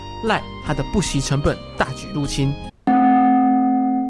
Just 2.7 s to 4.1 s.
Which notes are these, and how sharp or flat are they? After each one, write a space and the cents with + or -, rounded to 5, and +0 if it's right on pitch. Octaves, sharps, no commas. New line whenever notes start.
A3 +0 C4 +10 F#5 +0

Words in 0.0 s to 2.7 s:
赖它的不惜成本大举入侵，